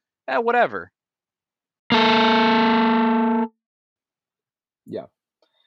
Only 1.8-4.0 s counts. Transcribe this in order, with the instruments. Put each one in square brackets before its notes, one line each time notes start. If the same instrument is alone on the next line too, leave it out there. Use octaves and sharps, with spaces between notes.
[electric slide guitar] A#3 A4